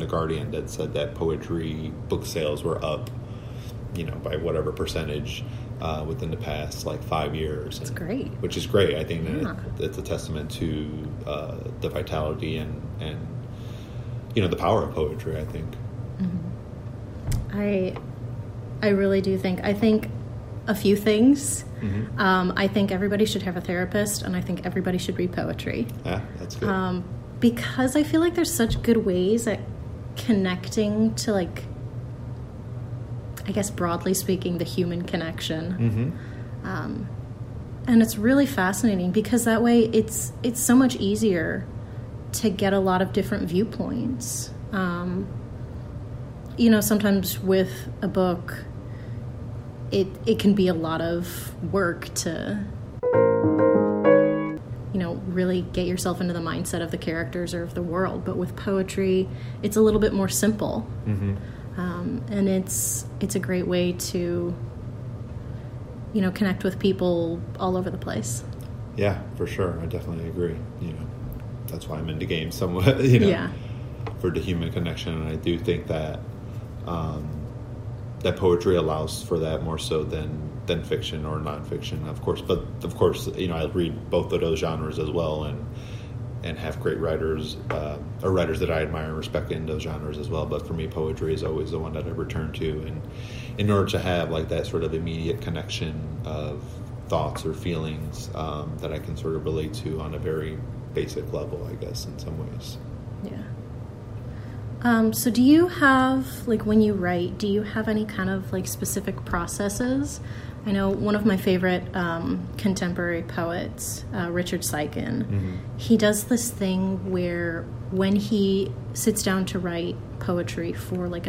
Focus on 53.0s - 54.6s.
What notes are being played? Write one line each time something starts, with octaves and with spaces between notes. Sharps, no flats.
B4
A1 A#4 C5
G#2
A#4 C5
G#3
D#3 B4 C#5